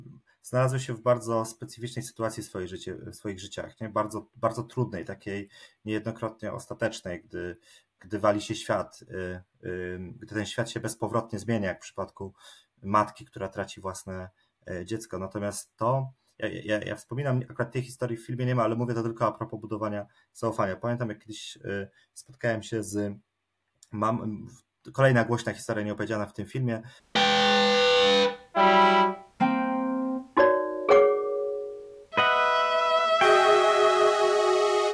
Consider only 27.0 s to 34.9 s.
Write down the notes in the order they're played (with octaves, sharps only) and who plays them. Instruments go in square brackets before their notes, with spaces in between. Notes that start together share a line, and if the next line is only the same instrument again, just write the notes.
[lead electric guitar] B4 G5
[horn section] F#3 G3 E4
[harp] A#3 C4 G5
[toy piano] D#4 F#4 A#4 C#5 D5
G#4 A#4 C#5 F#5 D6
[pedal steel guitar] B4 D#5 F#5 [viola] E5
[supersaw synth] F#4 G#4 D#5 [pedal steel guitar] G5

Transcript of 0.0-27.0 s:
znalazły się w bardzo specyficznej sytuacji w, swoje życie, w swoich życiach, nie? Bardzo, bardzo trudnej, takiej niejednokrotnie ostatecznej, gdy gdy wali się świat, y, y, gdy ten świat się bezpowrotnie zmienia, jak w przypadku matki, która traci własne e, dziecko. Natomiast to, ja, ja, ja wspominam, akurat tej historii w filmie nie ma, ale mówię to tylko a propos budowania zaufania. Pamiętam, jak kiedyś y, spotkałem się z mam, kolejna głośna historia nieopowiedziana w tym filmie,